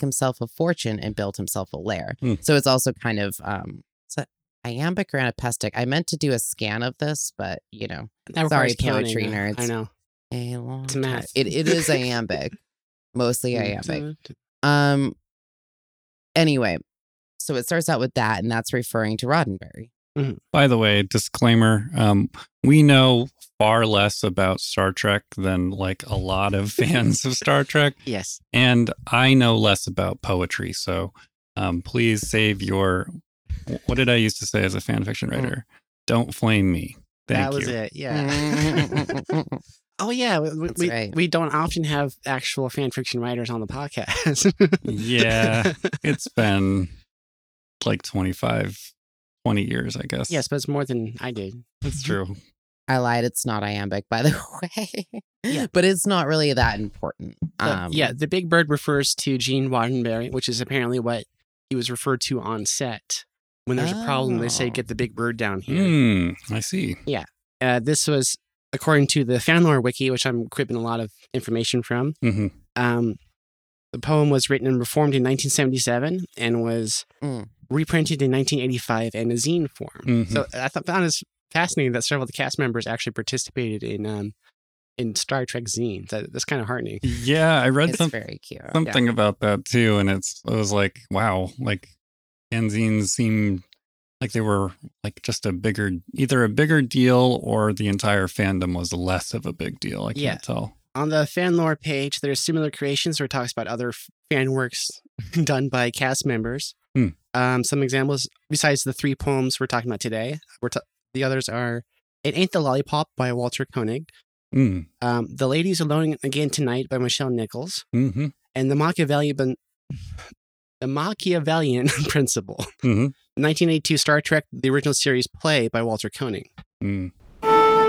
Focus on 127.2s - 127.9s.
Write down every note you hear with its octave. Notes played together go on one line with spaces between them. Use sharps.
A4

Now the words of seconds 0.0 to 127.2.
himself a fortune and build himself a lair Hmm. so it's also kind of um iambic or anapestic i meant to do a scan of this but you know That Sorry, requires counting, poetry uh, nerds. I know. a long It's time- math. it, it is iambic mostly iambic Mm. um. Anyway, so it starts out with that, and that's referring to Roddenberry. By the way, disclaimer: um, we know far less about Star Trek than like a lot of fans of Star Trek, Yes. and I know less about poetry. So, um, please save your. What did I used to say as a fan fiction writer? Don't flame me. Thank that was you. it. Yeah. oh yeah. We, we, That's we, right. we don't often have actual fan fiction writers on the podcast. Yeah, it's been like 25, 20 years, I guess. yes, but it's more than I did. that's true. I lied. It's not iambic, by the way. Yeah. but it's not really that important. But, Um, yeah, the big bird refers to Gene Roddenberry, which is apparently what he was referred to on set. When there's a problem, they say, Oh. "Get the big bird down here." Hmm. I see. Yeah, uh, this was according to the Fanlore wiki, which I'm cribbing a lot of information from. hmm Um, the poem was written and reformed in 1977 and was Mm. reprinted in 1985 in a zine form. Mhm. So I thought found this fascinating that several of the cast members actually participated in um, in Star Trek zines. That, that's kind of heartening. Yeah, I read some, very cute. something about that too, and it's it was like, wow, like fanzines seem like they were like just a bigger, either a bigger deal or the entire fandom was less of a big deal. I can't Yeah. tell. On the Fanlore page, there's similar creations where it talks about other fan works done by cast members. Hmm. Um, some examples, besides the three poems we're talking about today, we're ta- the others are It Ain't the Lollipop by Walter Koenig, Mm. um, The Ladies Alone Again Tonight by Nichelle Nichols, hmm and The Machiavellian, the Machiavellian Principle, hmm 1982 Star Trek, the original series play by Walter Koenig. Mm.